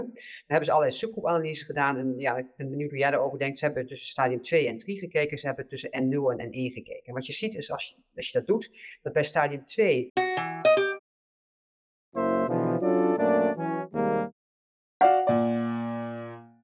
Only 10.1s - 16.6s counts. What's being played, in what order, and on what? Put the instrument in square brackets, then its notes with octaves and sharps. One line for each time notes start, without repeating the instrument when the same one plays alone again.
[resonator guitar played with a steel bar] F#4
E3
D#5
G4
[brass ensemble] F#1 F#2 A#3 E4 C5 E5
B2 D3 E3 F3
F#3 C#4 D4 F4 A4 D5
A#1 F#2 A3 A#3 D4 D5
E3 F#3 C#4
D#2 C3 G3 G#3 A#3
[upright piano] F#4 D5 F5 [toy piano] F#5
[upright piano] A#2 D5